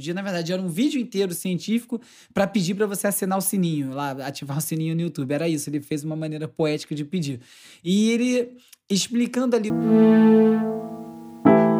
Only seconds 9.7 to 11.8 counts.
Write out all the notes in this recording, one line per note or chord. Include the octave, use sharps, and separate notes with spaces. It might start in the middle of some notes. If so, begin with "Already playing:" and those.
Already playing: E3 A#3
A3
E3 A3 E4 G4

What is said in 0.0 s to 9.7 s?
dia. Na verdade, era um vídeo inteiro científico para pedir para você assinar o sininho, lá, ativar o sininho no YouTube. Era isso, ele fez uma maneira poética de pedir. E ele explicando ali